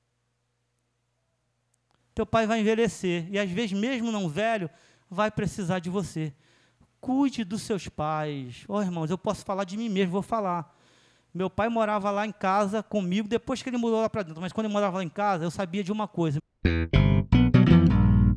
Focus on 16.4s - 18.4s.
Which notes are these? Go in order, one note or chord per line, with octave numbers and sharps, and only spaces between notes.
E2
G1 C3
A#1 B3
B2 F#3 G3
F2 E3 F3 B3
A#1 G2